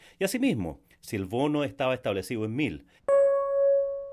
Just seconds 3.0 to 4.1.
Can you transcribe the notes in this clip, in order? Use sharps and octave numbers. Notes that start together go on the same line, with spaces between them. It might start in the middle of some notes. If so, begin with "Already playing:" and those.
C#5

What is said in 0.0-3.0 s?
Y asimismo, si el bono estaba establecido en mil